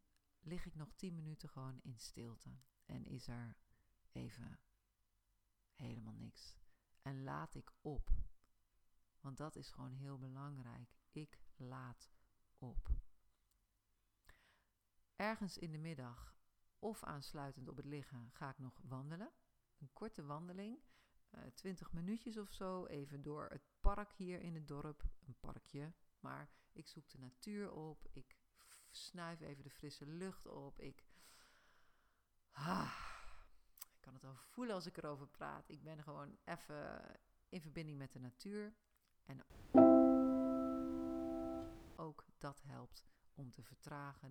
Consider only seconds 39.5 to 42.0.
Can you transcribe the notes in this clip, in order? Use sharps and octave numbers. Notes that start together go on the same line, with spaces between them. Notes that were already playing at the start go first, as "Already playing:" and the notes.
C4 E4 E5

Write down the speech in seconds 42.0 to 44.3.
ook dat helpt om te vertragen.